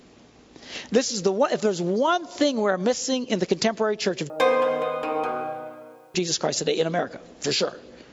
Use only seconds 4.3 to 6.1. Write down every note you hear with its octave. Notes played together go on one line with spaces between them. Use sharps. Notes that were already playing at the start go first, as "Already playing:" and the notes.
Already playing: D#3
B3 C5
D#3
B3
D#3
B2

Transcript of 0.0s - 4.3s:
This is the one, if there's one thing we're missing in the contemporary church of